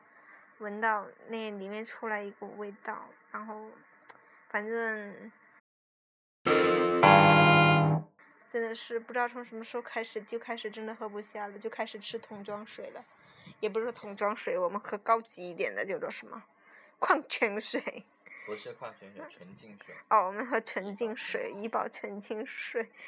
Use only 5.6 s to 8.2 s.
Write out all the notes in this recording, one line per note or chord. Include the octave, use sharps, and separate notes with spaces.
D#3 F4 A4 C5
G2 D#3 G3 F4 G#4